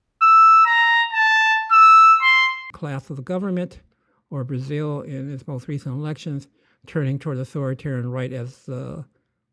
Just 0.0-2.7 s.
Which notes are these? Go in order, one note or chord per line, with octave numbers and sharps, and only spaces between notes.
E6
A#5
A5
E6
C6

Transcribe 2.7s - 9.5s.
collapse of the government or Brazil in its most recent elections, turning toward authoritarian right as the